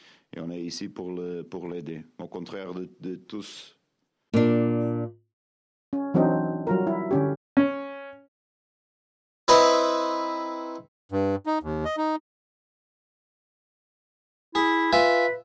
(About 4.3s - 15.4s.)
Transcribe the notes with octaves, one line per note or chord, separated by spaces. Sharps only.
A#2 D4
C#4
E3 F#3 C4 D4 D#4
F#3 G3 F4 A#4
E4
D3 C#4 G4
C#4
C4 D#4 E4 B4
G2
D#4
D#2
D#5
D#4
E4 G#4
F4 B4 E5 G#5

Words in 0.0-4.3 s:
et on est ici pour le pour l'aider. Au contraire de, de tous